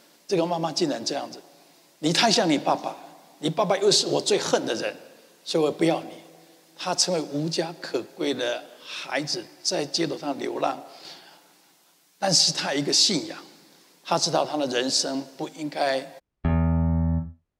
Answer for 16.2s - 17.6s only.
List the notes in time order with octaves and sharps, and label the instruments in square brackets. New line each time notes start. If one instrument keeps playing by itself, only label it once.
[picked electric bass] E2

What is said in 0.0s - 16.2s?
这个妈妈竟然这样子，你太像你爸爸，你爸爸又是我最恨的人，所以我不要你。他成为无家可归的孩子，在街头上流浪。但是他一个信仰，他知道他的人生不应该